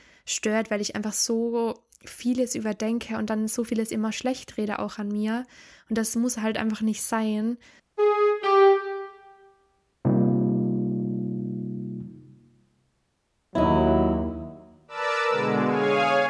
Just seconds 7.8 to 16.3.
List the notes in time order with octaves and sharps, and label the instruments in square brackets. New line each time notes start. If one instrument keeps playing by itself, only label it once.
[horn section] G#4
G4
[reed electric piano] C3 G3 A#3 D#4 F4
[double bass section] D#2 [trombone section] F#3 [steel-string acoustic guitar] D#4 E4
[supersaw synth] A#4 B4 D5 A5 D6 E6
B2 D3 G#3
G#4 C#5 F5 G#5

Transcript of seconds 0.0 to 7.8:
stört, weil ich einfach so vieles überdenke und dann so vieles immer schlecht rede auch an mir. Und das muss halt einfach nicht sein.